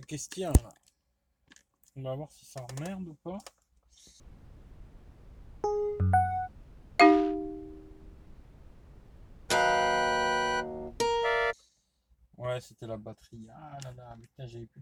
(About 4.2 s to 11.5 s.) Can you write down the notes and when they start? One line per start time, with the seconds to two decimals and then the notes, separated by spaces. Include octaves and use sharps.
5.64 G#4
6.00 F#2
6.13 F#5
7.00 D#4 G4 F5
9.50 D#2 F#3 B4 F5 G5 F#6
11.00 A#4
11.24 D5 E5 F5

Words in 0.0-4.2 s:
questionnaire là. On va voir si ça emmerde ou pas.